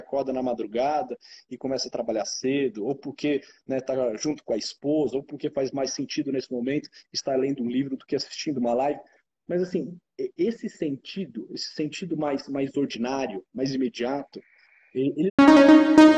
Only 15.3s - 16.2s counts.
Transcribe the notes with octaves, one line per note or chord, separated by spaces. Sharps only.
C#4
D#4
C#4
D#4
D#4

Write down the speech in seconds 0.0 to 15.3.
acorda na madrugada e começa a trabalhar cedo, ou porque está né, tá junto com a esposa, ou porque faz mais sentido nesse momento estar lendo um livro do que assistindo uma live. Mas assim, esse sentido, esse sentido mais, mais ordinário, mais imediato, ele